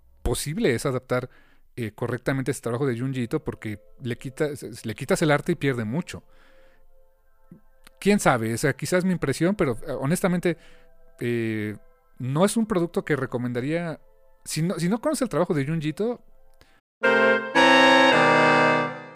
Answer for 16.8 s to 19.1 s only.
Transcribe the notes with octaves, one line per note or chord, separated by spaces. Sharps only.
C3 A3 A#4 C5
E3 C4 C#5 A5 A#5
B2 D#3 G#3 C5 D5